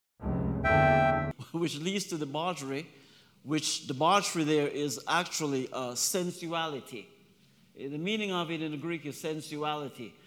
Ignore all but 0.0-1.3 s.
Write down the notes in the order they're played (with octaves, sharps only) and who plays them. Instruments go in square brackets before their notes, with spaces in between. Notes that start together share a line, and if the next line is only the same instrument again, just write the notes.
[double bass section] F1 C#2
[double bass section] F#1 E2 D3 [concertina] E5 G5